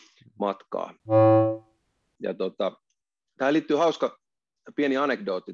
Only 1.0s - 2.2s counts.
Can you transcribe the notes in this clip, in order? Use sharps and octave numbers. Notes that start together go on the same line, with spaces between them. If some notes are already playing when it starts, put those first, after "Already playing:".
A2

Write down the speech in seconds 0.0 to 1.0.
matkaa.